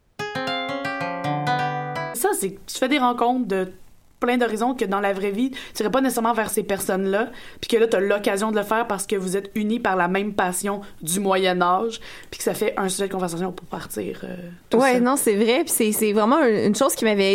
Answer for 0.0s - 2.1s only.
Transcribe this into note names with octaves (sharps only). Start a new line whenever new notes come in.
G#4
C4
F5
C#4
G4
F3
D3
B3
G4
E4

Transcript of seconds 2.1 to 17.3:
ça, c'est tu fais des rencontres de plein d'horizons que dans la vraie vie, tu irais pas nécessairement vers ces personnes-là, puis que là, tu as l'occasion de le faire parce que vous êtes unis par la même passion du Moyen Âge, puis que ça fait un sujet de conversation pour partir. Euh, tout Ouais, ça. non, c'est vrai. Puis c'est, vraiment une chose qui m'avait